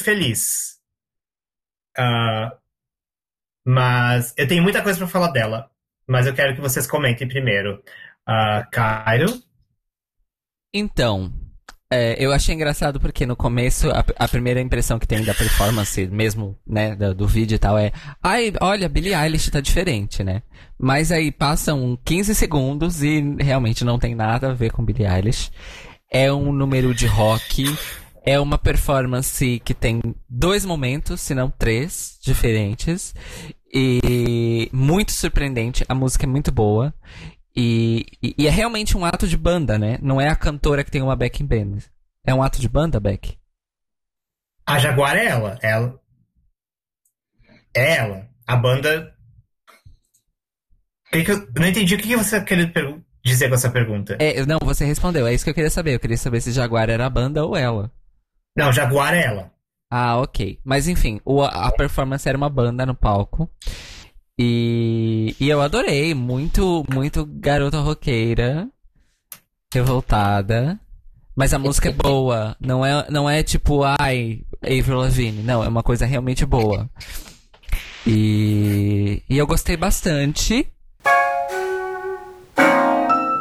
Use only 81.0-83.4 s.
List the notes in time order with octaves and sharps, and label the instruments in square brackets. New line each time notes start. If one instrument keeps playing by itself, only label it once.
[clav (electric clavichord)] C#5 [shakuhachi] F5 [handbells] G#5
[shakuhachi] F#4
[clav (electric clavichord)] F3 A#3 F#5 [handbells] C4 [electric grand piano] C#4 [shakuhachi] D#4
[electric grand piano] E6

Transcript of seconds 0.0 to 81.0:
feliz. Uh, mas eu tenho muita coisa para falar dela, mas eu quero que vocês comentem primeiro. Uh, Cairo? Então, é, eu achei engraçado porque no começo a, a, primeira impressão que tem da performance, mesmo, né, do, do, vídeo e tal, é ai, olha, Billie Eilish tá diferente, né? Mas aí passam 15 segundos e realmente não tem nada a ver com Billie Eilish. É um número de rock, é uma performance que tem dois momentos, se não três, diferentes. E muito surpreendente, a música é muito boa. E, e, e, é realmente um ato de banda, né? Não é a cantora que tem uma backing band. É um ato de banda, Beck? A Jaguar é ela. ela. É ela. A banda. Que que eu... não entendi o que você queria dizer com essa pergunta. É, não, você respondeu. É isso que eu queria saber. Eu queria saber se Jaguar era a banda ou ela. Não, Jaguar é ela. Ah, ok. Mas enfim, o, a performance era uma banda no palco. E, e eu adorei, muito, muito garota roqueira, revoltada. Mas a música é boa, não é, não é tipo, ai, Avril Lavigne, não, é uma coisa realmente boa. E, e eu gostei bastante,